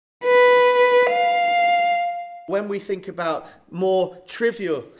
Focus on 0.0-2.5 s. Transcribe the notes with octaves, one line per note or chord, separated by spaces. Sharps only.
B4
F5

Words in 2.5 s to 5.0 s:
when we think about more trivial